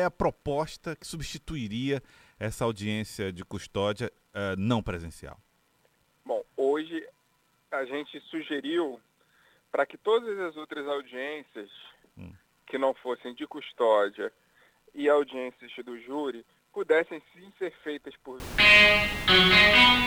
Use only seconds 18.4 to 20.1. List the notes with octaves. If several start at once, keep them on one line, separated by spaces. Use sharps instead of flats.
G#3
F#3
G#3
B3